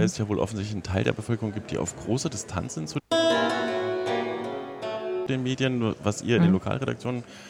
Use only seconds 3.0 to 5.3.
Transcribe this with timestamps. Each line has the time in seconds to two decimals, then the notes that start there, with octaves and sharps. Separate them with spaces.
3.11 E4
3.30 E3 G3 A#3 F4
3.49 F#4
3.68 A2
4.06 E3 G3 A#3
4.44 C#3
4.82 F#3 A3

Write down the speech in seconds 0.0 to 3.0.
es ja wohl offensichtlich einen Teil der Bevölkerung gibt, die auf große Distanz sind zu